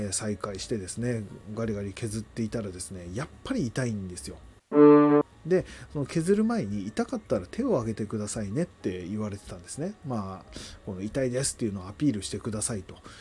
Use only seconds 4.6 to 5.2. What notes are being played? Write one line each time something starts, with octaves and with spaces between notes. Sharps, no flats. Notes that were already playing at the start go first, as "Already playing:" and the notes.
D3